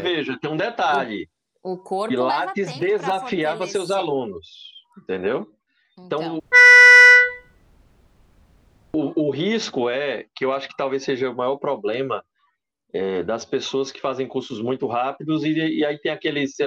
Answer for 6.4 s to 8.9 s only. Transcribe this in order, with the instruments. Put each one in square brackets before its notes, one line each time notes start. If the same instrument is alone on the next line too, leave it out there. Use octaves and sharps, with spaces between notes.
[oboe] B4